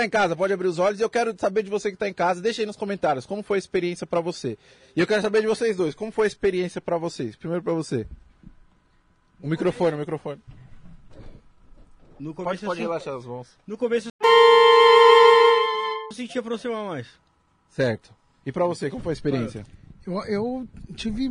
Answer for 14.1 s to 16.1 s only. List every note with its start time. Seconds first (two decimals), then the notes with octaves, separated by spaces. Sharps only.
14.24 A4 A#4 C6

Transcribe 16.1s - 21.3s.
eu senti aproximar mais. Certo. E para você, como foi a experiência? Eu, eu tive